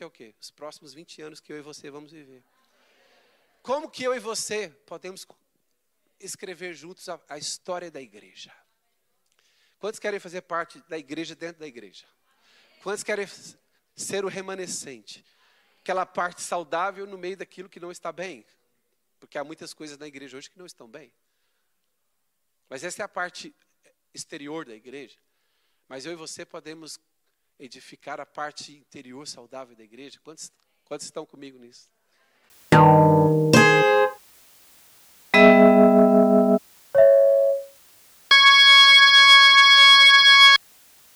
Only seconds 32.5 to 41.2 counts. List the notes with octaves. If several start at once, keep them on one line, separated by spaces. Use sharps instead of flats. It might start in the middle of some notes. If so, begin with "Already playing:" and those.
G2 D#3
G#4 C5
G3 B3 G#4 D#5 E5 E6
C#5 E5
C#6 G#6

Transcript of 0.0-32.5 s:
é o quê? Os próximos 20 anos que eu e você vamos viver. Como que eu e você podemos escrever juntos a, a história da igreja? Quantos querem fazer parte da igreja dentro da igreja? Quantos querem ser o remanescente? Aquela parte saudável no meio daquilo que não está bem. Porque há muitas coisas na igreja hoje que não estão bem. Mas essa é a parte exterior da igreja. Mas eu e você podemos edificar a parte interior saudável da igreja. Quantos, quantos estão comigo nisso?